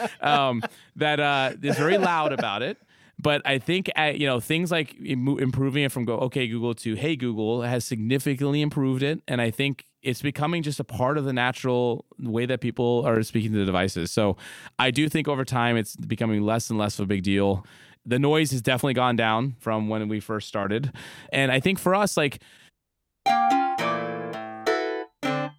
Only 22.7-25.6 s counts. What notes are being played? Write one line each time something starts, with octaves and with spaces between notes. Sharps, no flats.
A#3 F5 G5
C#4 F4
A#2 E3 A3 A#3 D5
A2
E4 F#4 A4 B4
D3 C4 D4